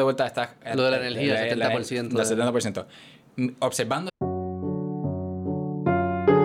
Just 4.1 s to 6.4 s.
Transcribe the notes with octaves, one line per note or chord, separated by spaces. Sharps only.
F#2 F#4
D3 F#3
F#2
D3 F#3
F#2 F4
D3 F#3 G#4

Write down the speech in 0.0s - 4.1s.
vuelta a esta... Lo de la energía, el 70%. 70%. Observando